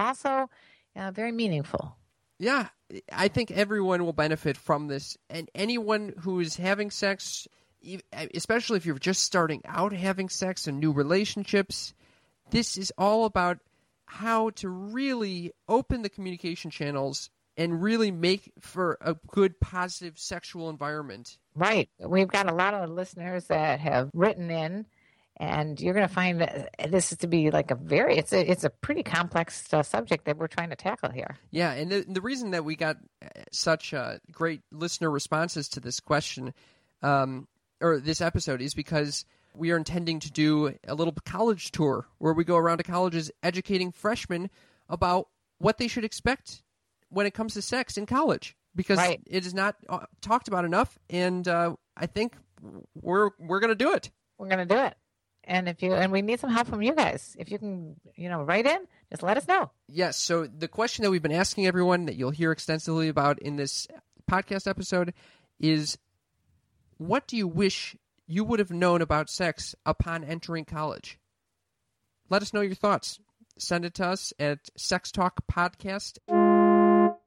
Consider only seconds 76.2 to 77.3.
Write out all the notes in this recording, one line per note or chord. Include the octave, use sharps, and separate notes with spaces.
G#3 F4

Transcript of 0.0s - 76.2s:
also uh, very meaningful. Yeah, I think everyone will benefit from this, and anyone who is having sex, especially if you're just starting out having sex and new relationships, this is all about how to really open the communication channels and really make for a good, positive sexual environment. Right. We've got a lot of listeners that have written in, and you're going to find that this is to be like a very it's a it's a pretty complex uh, subject that we're trying to tackle here. Yeah, and the, the reason that we got uh, such uh, great listener responses to this question um, or this episode is because we are intending to do a little college tour where we go around to colleges educating freshmen about what they should expect when it comes to sex in college because Right. it is not uh, talked about enough, and uh, I think we're we're going to do it. We're going to do it. And if you and we need some help from you guys. If you can, you know, write in, just let us know. Yes. So the question that we've been asking everyone that you'll hear extensively about in this podcast episode is what do you wish you would have known about sex upon entering college? Let us know your thoughts. Send it to us at sextalkpodcast